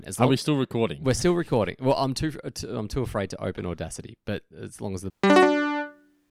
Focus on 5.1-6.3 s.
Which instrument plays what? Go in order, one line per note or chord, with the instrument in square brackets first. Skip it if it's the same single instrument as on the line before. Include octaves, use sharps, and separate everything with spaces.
[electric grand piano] G3
D4
F#4
D4